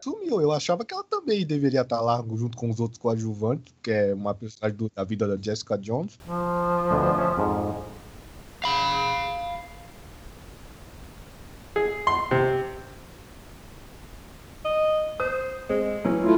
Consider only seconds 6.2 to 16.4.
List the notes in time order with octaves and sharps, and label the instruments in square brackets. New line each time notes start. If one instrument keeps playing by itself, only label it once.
[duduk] F3
[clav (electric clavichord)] D2 B2 D3
C#4 E5
F2 G#2
[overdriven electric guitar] F5 B5
[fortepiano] G#4
C6
C3
[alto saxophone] D#5
[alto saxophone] C5 [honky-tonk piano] D#6
[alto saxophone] G#3 [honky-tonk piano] C4
[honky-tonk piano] E3 F#3 [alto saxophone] C#4
[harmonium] A3 E4 F4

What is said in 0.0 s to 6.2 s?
Sumiu. Eu achava que ela também deveria estar lá junto com os outros coadjuvantes, que é uma personagem do, da vida da Jessica Jones.